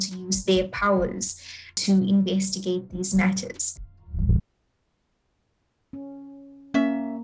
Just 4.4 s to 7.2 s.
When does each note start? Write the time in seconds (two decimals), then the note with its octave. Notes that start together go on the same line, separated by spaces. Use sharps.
5.93 C#4
6.74 A#3 C#4 E5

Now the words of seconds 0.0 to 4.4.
to use their powers to investigate these matters.